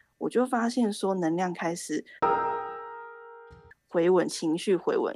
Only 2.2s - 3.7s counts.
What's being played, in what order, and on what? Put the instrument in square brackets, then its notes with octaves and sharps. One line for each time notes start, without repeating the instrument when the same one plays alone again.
[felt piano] G#4 A#4 G5 A#5 D#6 E6